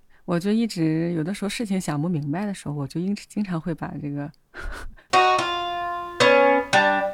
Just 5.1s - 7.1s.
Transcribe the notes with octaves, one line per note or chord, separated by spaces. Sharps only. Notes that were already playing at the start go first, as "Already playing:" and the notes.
D#4 F#4
F4
B3 C#4
G3 D4